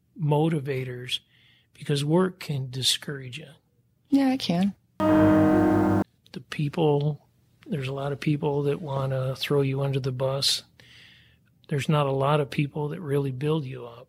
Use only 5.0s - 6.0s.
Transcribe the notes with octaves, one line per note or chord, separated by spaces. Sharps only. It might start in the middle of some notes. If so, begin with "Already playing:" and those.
Already playing: G2 D#4
G#1
G#1
F3
G2